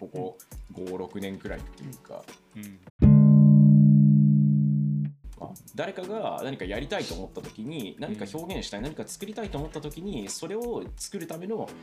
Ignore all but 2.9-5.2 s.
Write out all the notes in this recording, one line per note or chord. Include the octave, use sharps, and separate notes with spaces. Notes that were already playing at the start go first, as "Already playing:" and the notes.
D3 G#3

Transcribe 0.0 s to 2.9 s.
ここ 56年くらいっていうか。うん。